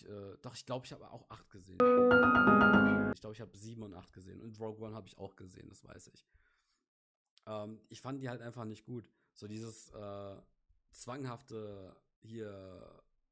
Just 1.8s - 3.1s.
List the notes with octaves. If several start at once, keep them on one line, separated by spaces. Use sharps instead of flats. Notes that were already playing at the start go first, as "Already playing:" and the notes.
Already playing: B3 D#6
B3
F6
B3 D#6
F6
G#3 D#6
F6
G#1 F6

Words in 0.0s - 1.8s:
Äh, doch, ich glaube, ich habe auch 8 gesehen.